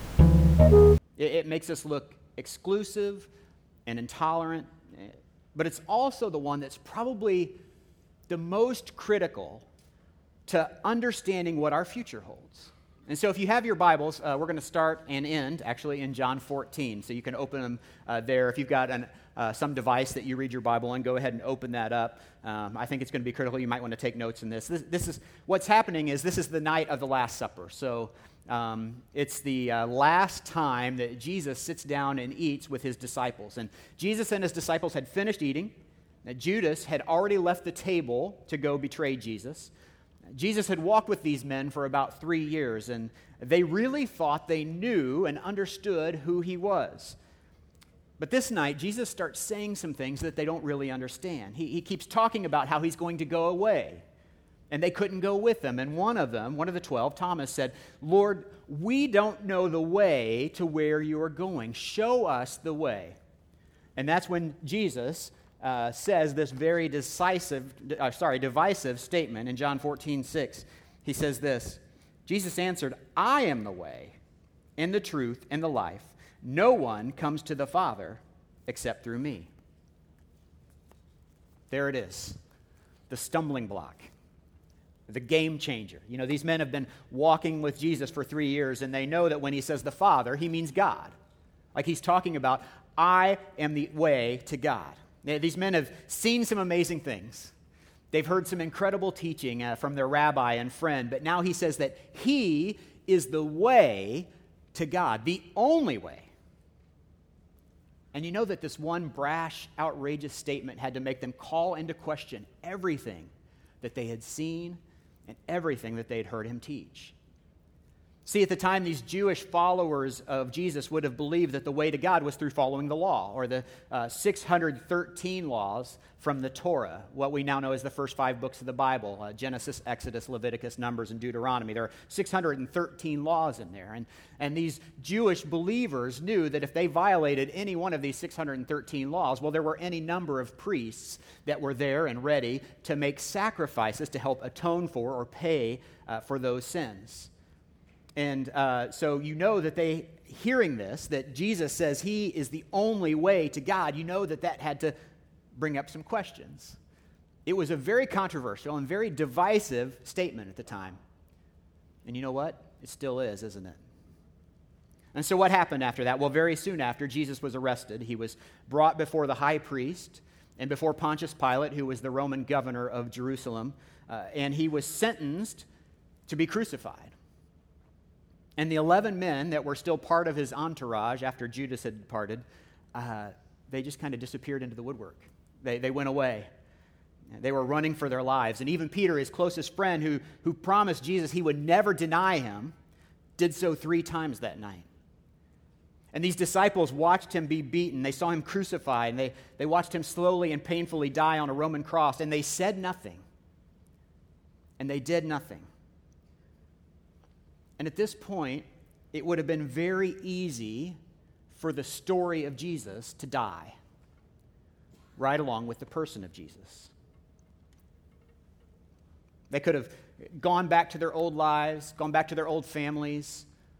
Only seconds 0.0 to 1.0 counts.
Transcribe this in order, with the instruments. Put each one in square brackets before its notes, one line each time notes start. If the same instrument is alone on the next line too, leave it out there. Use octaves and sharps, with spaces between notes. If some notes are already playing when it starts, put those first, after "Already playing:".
[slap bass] D2 E3 F3
[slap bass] D#2 [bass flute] D#5
[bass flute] G#4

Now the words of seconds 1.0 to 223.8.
It, makes us look exclusive and intolerant, eh, but it's also the one that's probably the most critical to understanding what our future holds. And so, if you have your Bibles, uh, we're going to start and end actually in John 14. So, you can open them uh, there. If you've got an, uh, some device that you read your Bible on, go ahead and open that up. Um, I think it's going to be critical. You might want to take notes in this. this. This, is what's happening is this is the night of the Last Supper. So, um, it's the uh, last time that Jesus sits down and eats with his disciples. And Jesus and his disciples had finished eating. Now, Judas had already left the table to go betray Jesus. Jesus had walked with these men for about three years, and they really thought they knew and understood who he was. But this night, Jesus starts saying some things that they don't really understand. He, he keeps talking about how he's going to go away, and they couldn't go with him. And one of them, one of the twelve, Thomas, said, Lord, we don't know the way to where you are going. Show us the way. And that's when Jesus uh, says this very decisive, uh, sorry, divisive statement in John 14, 6. He says this Jesus answered, I am the way, and the truth, and the life. No one comes to the Father except through me. There it is, the stumbling block, the game changer. You know, these men have been walking with Jesus for three years, and they know that when he says the Father, he means God. Like he's talking about, I am the way to God. These men have seen some amazing things. They've heard some incredible teaching uh, from their rabbi and friend, but now he says that he is the way to God, the only way. And you know that this one brash, outrageous statement had to make them call into question everything that they had seen and everything that they had heard him teach. See, at the time, these Jewish followers of Jesus would have believed that the way to God was through following the law, or the uh, 613 laws from the Torah, what we now know as the first five books of the Bible uh, Genesis, Exodus, Leviticus, Numbers, and Deuteronomy. There are 613 laws in there. And, and these Jewish believers knew that if they violated any one of these 613 laws, well, there were any number of priests that were there and ready to make sacrifices to help atone for or pay uh, for those sins. And uh, so you know that they, hearing this, that Jesus says he is the only way to God, you know that that had to bring up some questions. It was a very controversial and very divisive statement at the time. And you know what? It still is, isn't it? And so, what happened after that? Well, very soon after, Jesus was arrested. He was brought before the high priest and before Pontius Pilate, who was the Roman governor of Jerusalem, uh, and he was sentenced to be crucified. And the 11 men that were still part of his entourage after Judas had departed, uh, they just kind of disappeared into the woodwork. They, they went away. They were running for their lives. And even Peter, his closest friend, who, who promised Jesus he would never deny him, did so three times that night. And these disciples watched him be beaten. They saw him crucified, and they, they watched him slowly and painfully die on a Roman cross, and they said nothing. And they did nothing. And at this point, it would have been very easy for the story of Jesus to die, right along with the person of Jesus. They could have gone back to their old lives, gone back to their old families,